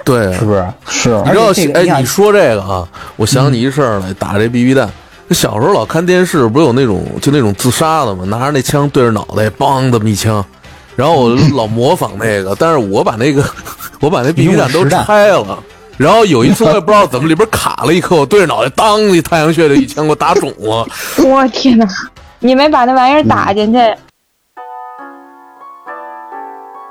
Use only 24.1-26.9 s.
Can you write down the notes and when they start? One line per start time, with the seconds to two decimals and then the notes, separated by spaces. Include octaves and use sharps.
24.57 B4 D#5 F#5 A5
24.98 C#4 F4
25.57 C6 C#6
25.86 B3 E4 D5 A5
26.32 C#4 G4 A4
26.74 C#6